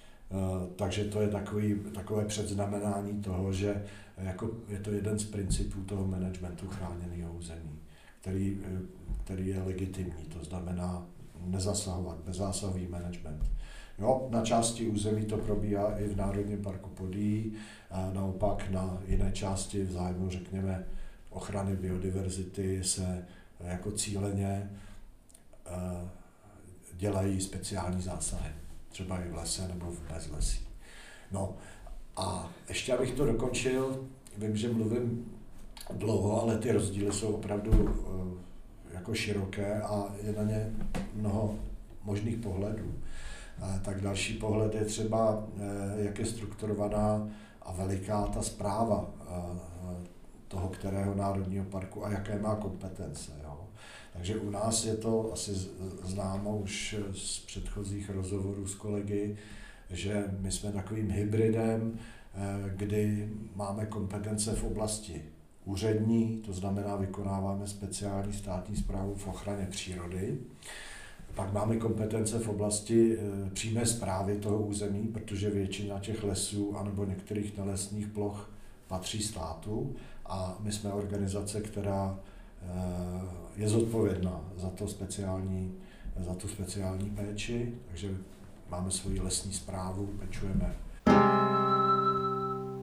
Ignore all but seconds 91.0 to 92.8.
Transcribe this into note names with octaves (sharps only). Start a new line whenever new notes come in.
C3 G3 G#3 E6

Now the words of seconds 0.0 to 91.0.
Eh, takže to je takový, takové předznamenání toho, že jako je to jeden z principů toho managementu chráněného území, který, eh, který je legitimní, to znamená nezasahovat, bezzásahový management. Jo, na části území to probíhá i v Národním parku Podí, a naopak na jiné části v zájmu, řekněme, ochrany biodiverzity se jako cíleně eh, dělají speciální zásahy třeba i v lese nebo v bezlesí. No a ještě abych to dokončil, vím, že mluvím dlouho, ale ty rozdíly jsou opravdu uh, jako široké a je na ně mnoho možných pohledů. tak další pohled je třeba, jak je strukturovaná a veliká ta zpráva toho kterého národního parku a jaké má kompetence. Jo. Takže u nás je to asi známo už z předchozích rozhovorů s kolegy, že my jsme takovým hybridem, eh, kdy máme kompetence v oblasti úřední, to znamená vykonáváme speciální státní zprávu v ochraně přírody. Pak máme kompetence v oblasti eh, přímé zprávy toho území, protože většina těch lesů anebo některých nelesních ploch patří státu a my jsme organizace, která eh, je zodpovědná za, to speciální, za tu speciální péči, takže máme svoji lesní zprávu, pečujeme